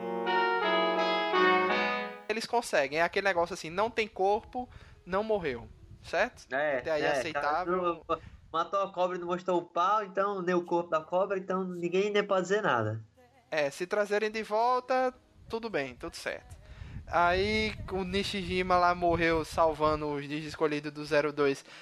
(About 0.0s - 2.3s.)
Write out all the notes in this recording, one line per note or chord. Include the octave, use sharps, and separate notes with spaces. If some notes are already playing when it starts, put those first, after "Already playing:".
Already playing: A#2 F#3
F#4 A#4
A#2 F#3 E4 G#4
E4 G#4
G#2 F#3 D#4 F#4
G#3 B3